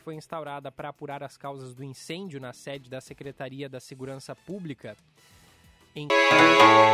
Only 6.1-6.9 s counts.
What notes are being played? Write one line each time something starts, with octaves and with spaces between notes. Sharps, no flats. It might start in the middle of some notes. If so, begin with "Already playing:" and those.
Already playing: E4 G#4 C#5
D#3
E3
A2 A3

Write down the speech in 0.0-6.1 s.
foi instaurada para apurar as causas do incêndio na sede da Secretaria da Segurança Pública em